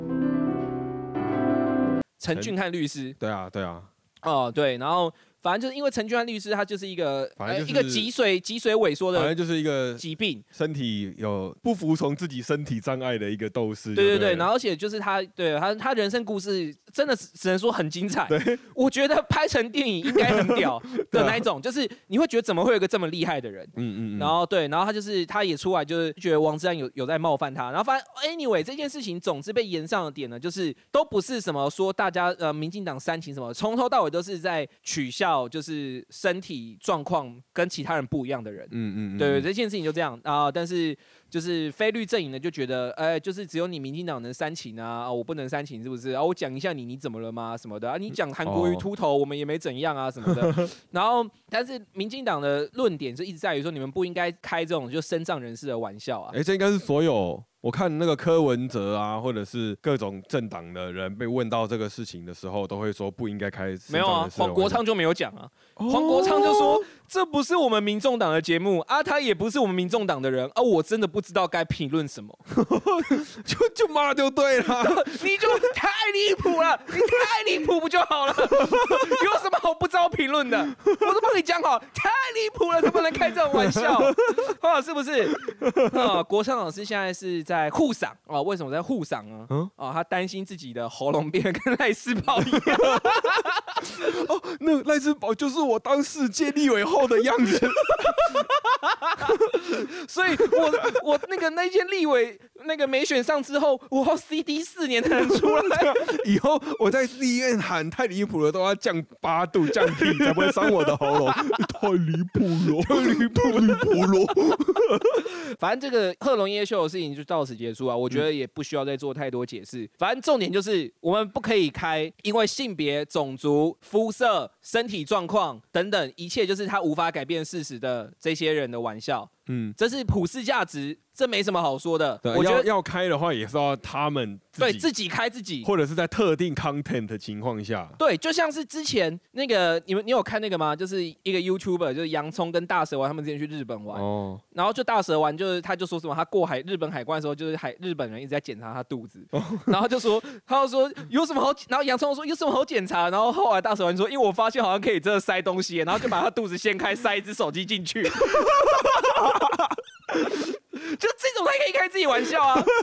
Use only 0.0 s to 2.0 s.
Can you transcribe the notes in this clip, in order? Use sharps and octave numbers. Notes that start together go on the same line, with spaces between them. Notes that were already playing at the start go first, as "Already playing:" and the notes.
Already playing: E2 C3 E3
C4
D4
E4
C2 C3 G3 D4 F#4
A2 G3 D4 F#4
C4 E4
D4
C4
E3 G3